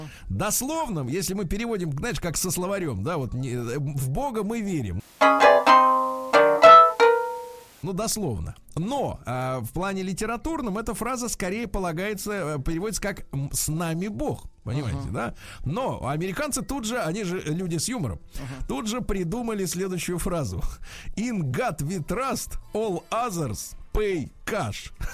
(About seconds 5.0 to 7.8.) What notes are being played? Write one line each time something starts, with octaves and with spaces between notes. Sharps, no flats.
C#4 G#4 D#5 B5
C3 G#4 B4 D5
C4 D#4 B5 C6
D3 D#3 F#3 D5
A4 B4 E5 B5
A#4 B4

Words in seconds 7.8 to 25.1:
ну, дословно. Но а, в плане литературном эта фраза скорее полагается, э, переводится как «с нами Бог». Понимаете, uh-huh. да? Но американцы тут же, они же люди с юмором, uh-huh. тут же придумали следующую фразу. In God we trust, all others pay cash.